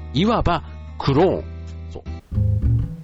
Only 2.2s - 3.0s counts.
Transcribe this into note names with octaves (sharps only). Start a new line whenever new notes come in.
D#2 G#2
C#2 A#2
D#3 E3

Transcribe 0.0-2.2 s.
いわばクローン。そう。